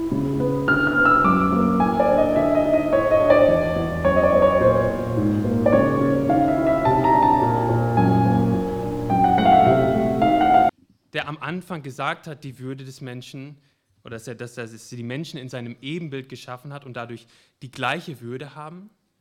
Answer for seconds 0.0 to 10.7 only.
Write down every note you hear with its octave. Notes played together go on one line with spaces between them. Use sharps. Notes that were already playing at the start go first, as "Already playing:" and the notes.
Already playing: E4
C#3
B3
D3 F6
F6
B3
E6
F#2 D6
A#3
A2 G#5
D5
D4
D#5
D3 E5
D#5
D#4
D#5
A2 C#5
D#5
D4
D5
E2
E2
F#2 C#5
D#5
D5
B3
C#5
A#2 C5
A#2
G#2
A#3
D5
C#3 C#5
C#4
D#3 F5
E5
E4
E5
C3 A5
A#5
D4
A5
A#2
A#2
F#2 G#5
A#3
A#2
D4
F#2 G5
F#5
A3 F#5
F5
E5
F5
C3 E5
A3
D#3 F5
F#5
D#4 F5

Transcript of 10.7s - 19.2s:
der am Anfang gesagt hat, die Würde des Menschen, oder dass er, dass er die Menschen in seinem Ebenbild geschaffen hat und dadurch die gleiche Würde haben,